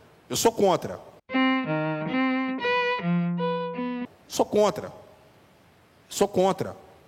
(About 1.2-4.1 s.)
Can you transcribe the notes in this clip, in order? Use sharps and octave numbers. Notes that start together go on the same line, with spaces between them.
C4
D#3
C4
B4
F3
B4
B3